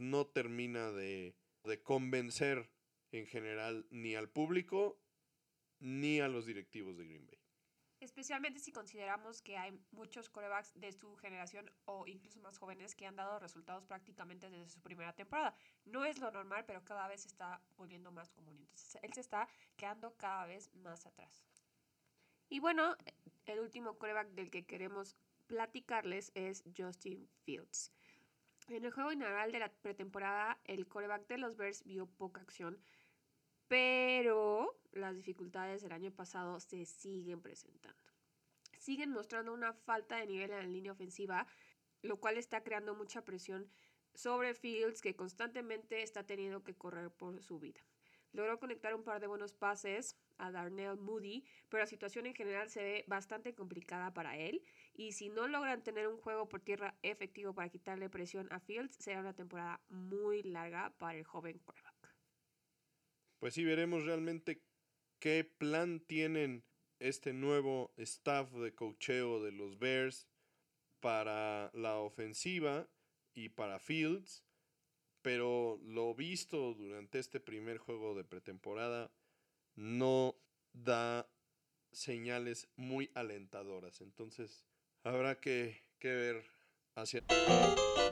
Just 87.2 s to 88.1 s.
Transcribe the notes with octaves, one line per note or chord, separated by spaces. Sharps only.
E4 F4 A4 B4 E5 F5
A#2 F3 A#3 B3 A4
G4 G#4 F5
G#4 C5 C6 D6
D4 F4 B4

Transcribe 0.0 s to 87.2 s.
no termina de, de convencer en general ni al público ni a los directivos de Green Bay especialmente si consideramos que hay muchos corebacks de su generación o incluso más jóvenes que han dado resultados prácticamente desde su primera temporada. No es lo normal, pero cada vez se está volviendo más común. Entonces, él se está quedando cada vez más atrás. Y bueno, el último coreback del que queremos platicarles es Justin Fields. En el juego inaugural de la pretemporada, el coreback de los Bears vio poca acción pero las dificultades del año pasado se siguen presentando. Siguen mostrando una falta de nivel en la línea ofensiva, lo cual está creando mucha presión sobre Fields, que constantemente está teniendo que correr por su vida. Logró conectar un par de buenos pases a Darnell Moody, pero la situación en general se ve bastante complicada para él. Y si no logran tener un juego por tierra efectivo para quitarle presión a Fields, será una temporada muy larga para el joven quarterback pues sí veremos realmente qué plan tienen este nuevo staff de cocheo de los Bears para la ofensiva y para Fields, pero lo visto durante este primer juego de pretemporada no da señales muy alentadoras. Entonces habrá que, que ver hacia